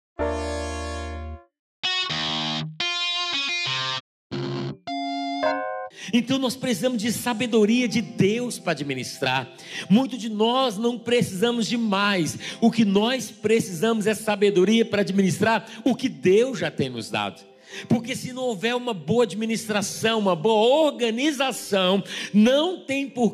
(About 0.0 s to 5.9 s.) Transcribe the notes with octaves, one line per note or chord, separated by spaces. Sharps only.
D#2 D4 F4 A#4 C#5 D5 E5
F#4
D#2
F4
C#4
F4
C3
C#2 C3 F4
C#4 F5
C5 D#5 F#5 A#5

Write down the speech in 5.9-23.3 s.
Então nós precisamos de sabedoria de Deus para administrar. Muito de nós não precisamos de mais. O que nós precisamos é sabedoria para administrar o que Deus já tem nos dado. Porque se não houver uma boa administração, uma boa organização, não tem por